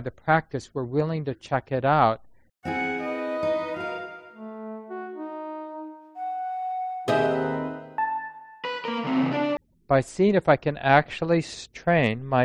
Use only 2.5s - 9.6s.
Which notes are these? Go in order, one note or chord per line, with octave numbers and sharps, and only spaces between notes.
C4 E4 G#4 F#5
B4 D#5
D#4
F#4 A#4 F5
A3
F#4
D#4
F#5
D#2 D#3 C4 G4 G#4 B4 D#5 E5
A5
B4
A#3 A#4
D3 C4
C#3 E3
D4 D5